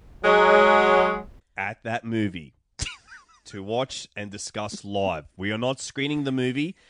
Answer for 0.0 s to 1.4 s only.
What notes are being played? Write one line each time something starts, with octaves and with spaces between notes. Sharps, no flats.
F#3 G#3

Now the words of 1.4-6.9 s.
at that movie to watch and discuss live. We are not screening the movie.